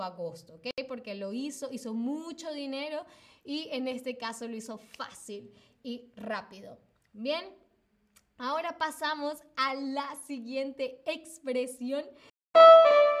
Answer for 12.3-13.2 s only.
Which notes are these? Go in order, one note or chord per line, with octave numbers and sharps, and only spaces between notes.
E5
D5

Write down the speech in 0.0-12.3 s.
agosto, ¿ok? Porque lo hizo, hizo mucho dinero y en este caso lo hizo fácil y rápido. Bien, Ahora pasamos a la siguiente expresión